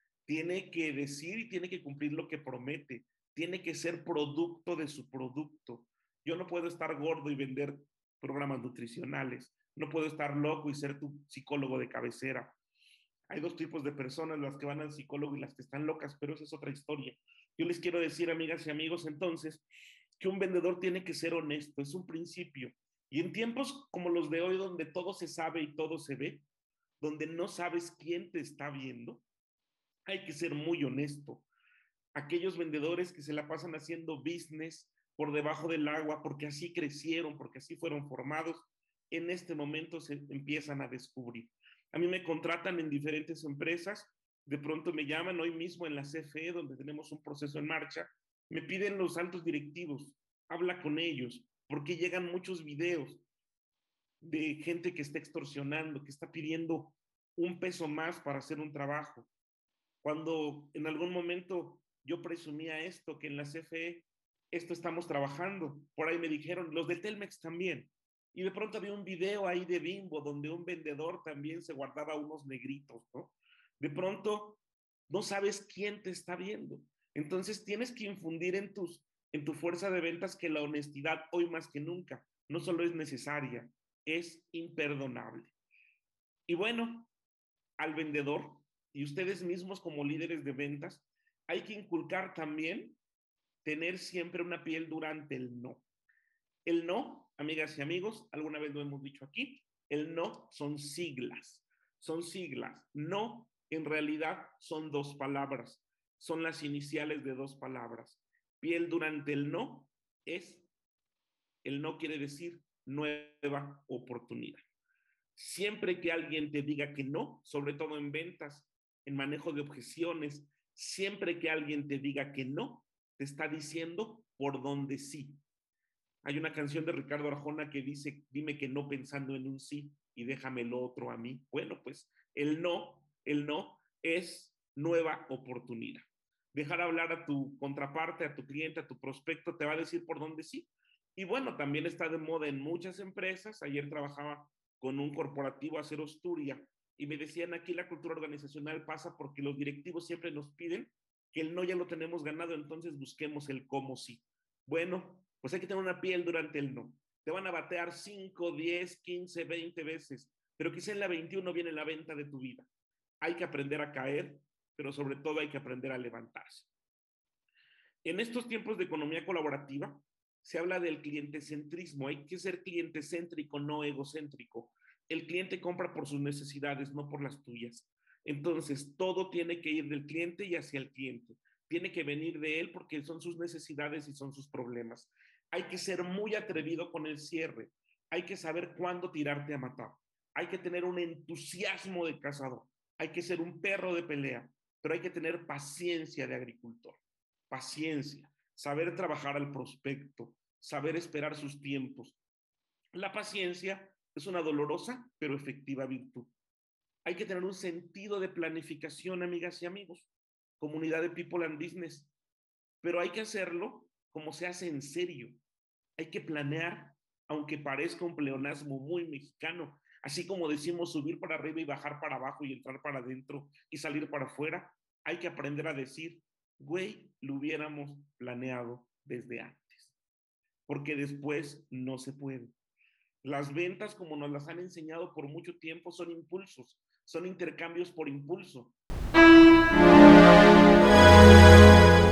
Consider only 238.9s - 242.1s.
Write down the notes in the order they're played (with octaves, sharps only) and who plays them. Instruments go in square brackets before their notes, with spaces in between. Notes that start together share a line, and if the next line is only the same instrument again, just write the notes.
[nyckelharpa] E4
[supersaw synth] F3 G#3 D4
F2 G#3 B4 G#6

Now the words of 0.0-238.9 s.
tiene que decir y tiene que cumplir lo que promete, tiene que ser producto de su producto. Yo no puedo estar gordo y vender programas nutricionales, no puedo estar loco y ser tu psicólogo de cabecera. Hay dos tipos de personas, las que van al psicólogo y las que están locas, pero esa es otra historia. Yo les quiero decir, amigas y amigos, entonces, que un vendedor tiene que ser honesto, es un principio. Y en tiempos como los de hoy, donde todo se sabe y todo se ve, donde no sabes quién te está viendo, hay que ser muy honesto. Aquellos vendedores que se la pasan haciendo business por debajo del agua, porque así crecieron, porque así fueron formados, en este momento se empiezan a descubrir. A mí me contratan en diferentes empresas, de pronto me llaman hoy mismo en la CFE, donde tenemos un proceso en marcha, me piden los altos directivos, habla con ellos, porque llegan muchos videos, de gente que está extorsionando, que está pidiendo un peso más para hacer un trabajo. Cuando en algún momento yo presumía esto, que en la CFE esto estamos trabajando, por ahí me dijeron, los de Telmex también. Y de pronto había un video ahí de Bimbo donde un vendedor también se guardaba unos negritos, ¿no? De pronto no sabes quién te está viendo. Entonces tienes que infundir en tus en tu fuerza de ventas que la honestidad hoy más que nunca no solo es necesaria, es imperdonable. Y bueno, al vendedor y ustedes mismos como líderes de ventas, hay que inculcar también tener siempre una piel durante el no. El no, amigas y amigos, alguna vez lo hemos dicho aquí, el no son siglas, son siglas. No, en realidad, son dos palabras, son las iniciales de dos palabras. Piel durante el no es, el no quiere decir nueva oportunidad. Siempre que alguien te diga que no, sobre todo en ventas, en manejo de objeciones, siempre que alguien te diga que no, te está diciendo por dónde sí. Hay una canción de Ricardo Arjona que dice, dime que no pensando en un sí y déjame lo otro a mí. Bueno, pues el no, el no es nueva oportunidad. Dejar hablar a tu contraparte, a tu cliente, a tu prospecto, te va a decir por dónde sí y bueno, también está de moda en muchas empresas. Ayer trabajaba con un corporativo Acero Asturia y me decían aquí la cultura organizacional pasa porque los directivos siempre nos piden que el no ya lo tenemos ganado, entonces busquemos el cómo sí. Bueno, pues hay que tener una piel durante el no. Te van a batear 5, 10, 15, 20 veces, pero quizá en la 21 viene la venta de tu vida. Hay que aprender a caer, pero sobre todo hay que aprender a levantarse. En estos tiempos de economía colaborativa, se habla del cliente centrismo. Hay que ser cliente céntrico, no egocéntrico. El cliente compra por sus necesidades, no por las tuyas. Entonces, todo tiene que ir del cliente y hacia el cliente. Tiene que venir de él porque son sus necesidades y son sus problemas. Hay que ser muy atrevido con el cierre. Hay que saber cuándo tirarte a matar. Hay que tener un entusiasmo de cazador. Hay que ser un perro de pelea, pero hay que tener paciencia de agricultor. Paciencia, saber trabajar al prospecto, saber esperar sus tiempos. La paciencia es una dolorosa pero efectiva virtud. Hay que tener un sentido de planificación, amigas y amigos, comunidad de People and Business, pero hay que hacerlo como se hace en serio. Hay que planear, aunque parezca un pleonasmo muy mexicano, así como decimos subir para arriba y bajar para abajo y entrar para adentro y salir para afuera, hay que aprender a decir, güey, lo hubiéramos planeado desde antes, porque después no se puede. Las ventas, como nos las han enseñado por mucho tiempo, son impulsos, son intercambios por impulso,